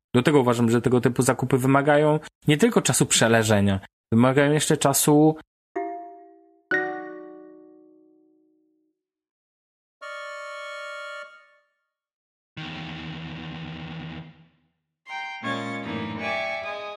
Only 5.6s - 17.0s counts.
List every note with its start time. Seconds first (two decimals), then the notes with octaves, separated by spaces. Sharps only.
5.76 E4 G4 F5
6.71 D#4 F#4 D5 F#6 A#6
10.02 D5 D#5 C#6 F6
12.57 E2 D#3
15.06 G5 A#5 C6
15.41 A#2 G#3 C#4 C#5 D#5 A6
15.83 F#2 A2 E3 A#3 D4 D#4
16.19 G4 D5 E5 G#5 C#6
16.64 G#3 G#5 D#6